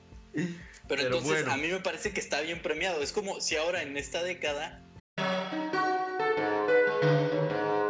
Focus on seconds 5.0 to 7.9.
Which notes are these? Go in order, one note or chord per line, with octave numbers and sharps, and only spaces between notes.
F#3
D#4
F#4
A4
G#2
B4
G#3
D3
D#2
G#2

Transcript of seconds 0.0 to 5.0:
Pero, Pero entonces bueno. a mí me parece que está bien premiado. Es como si ahora en esta década,